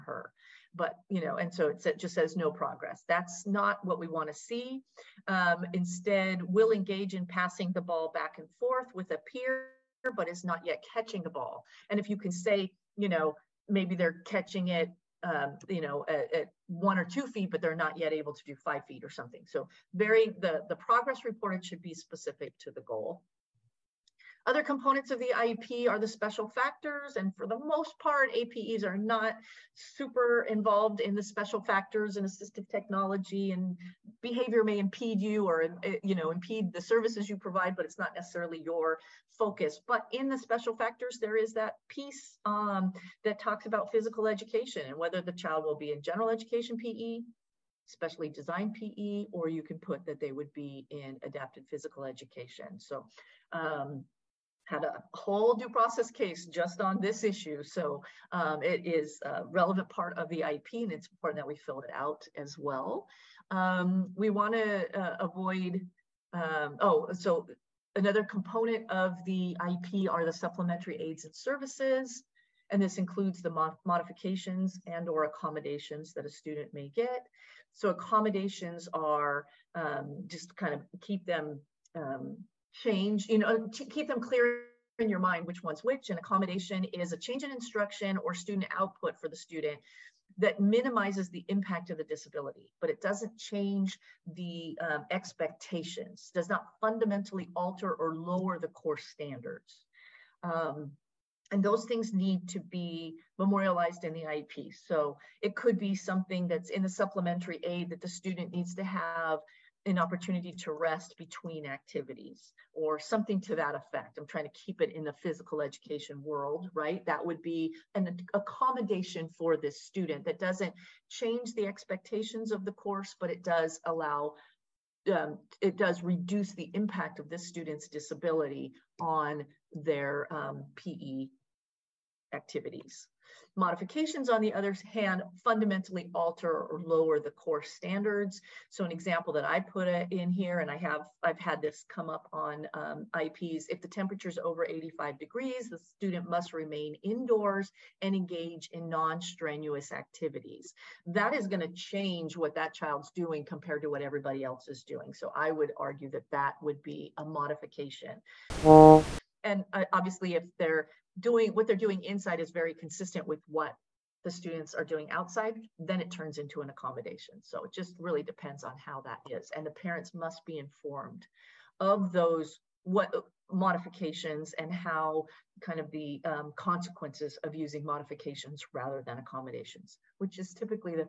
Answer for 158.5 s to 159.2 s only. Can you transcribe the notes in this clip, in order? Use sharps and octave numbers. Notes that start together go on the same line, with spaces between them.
D#3